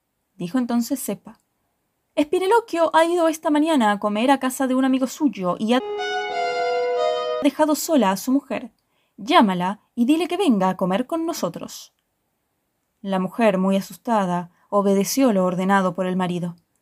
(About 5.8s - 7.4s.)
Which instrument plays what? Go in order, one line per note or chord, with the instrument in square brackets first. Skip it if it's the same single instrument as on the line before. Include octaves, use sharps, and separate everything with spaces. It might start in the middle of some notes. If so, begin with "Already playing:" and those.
Already playing: [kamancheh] G#4
[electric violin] F#5
[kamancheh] B4 [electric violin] F5
[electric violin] D#5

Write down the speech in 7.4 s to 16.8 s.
dejado sola a su mujer. Llámala y dile que venga a comer con nosotros. La mujer, muy asustada, obedeció lo ordenado por el marido.